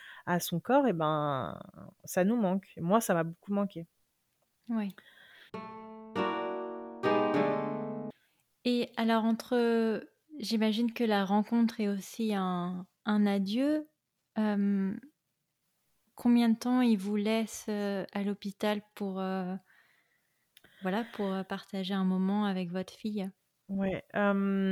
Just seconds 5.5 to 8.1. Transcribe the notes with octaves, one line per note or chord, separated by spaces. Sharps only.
A3
A#3 D4 E4 F#4
G#3 B3 D#4 G4
D3 G#3 A3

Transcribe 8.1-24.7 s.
Et alors entre, j'imagine que la rencontre est aussi un, un adieu. Euh, combien de temps il vous laisse euh, à l'hôpital pour euh, voilà pour partager un moment avec votre fille? Ouais.